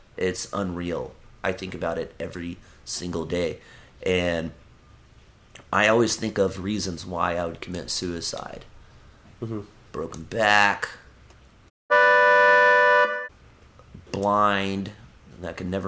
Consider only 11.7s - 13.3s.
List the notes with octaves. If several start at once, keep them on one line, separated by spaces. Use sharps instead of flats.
B4 D5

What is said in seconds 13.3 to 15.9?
blind, and I could never